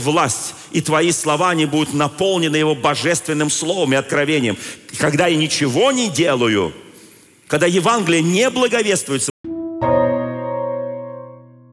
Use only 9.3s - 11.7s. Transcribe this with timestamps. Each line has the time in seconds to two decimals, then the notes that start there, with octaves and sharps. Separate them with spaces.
9.45 E4
9.82 B2 C5 C#5 D#5 A#5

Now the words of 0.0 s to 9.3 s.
власть. И твои слова, они будут наполнены Его божественным словом и откровением. Когда я ничего не делаю, когда Евангелие не благовествуется,